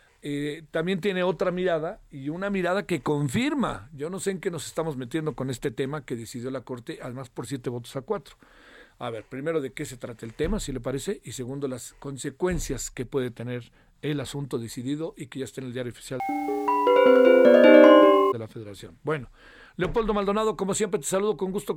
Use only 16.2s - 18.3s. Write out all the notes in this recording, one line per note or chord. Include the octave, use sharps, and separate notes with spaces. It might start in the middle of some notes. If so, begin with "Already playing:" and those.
Already playing: G5
D4
G#4
D4 B5
G4 B4
C5
C4 B4
B4
F4 G#4 C5
B3 D5
D#5
D#4 G4 C5
D5
D4 C6
G4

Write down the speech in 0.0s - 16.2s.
eh, también tiene otra mirada y una mirada que confirma, yo no sé en qué nos estamos metiendo con este tema que decidió la Corte, además por siete votos a cuatro. A ver, primero de qué se trata el tema, si le parece, y segundo las consecuencias que puede tener el asunto decidido y que ya está en el diario oficial